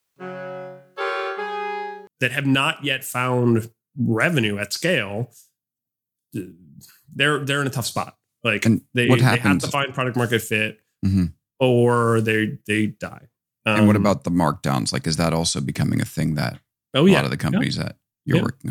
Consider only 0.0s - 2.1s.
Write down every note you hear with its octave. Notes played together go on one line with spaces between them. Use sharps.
C#3 F#3
F4 G4 A4 A#4 C#5
G3 G#4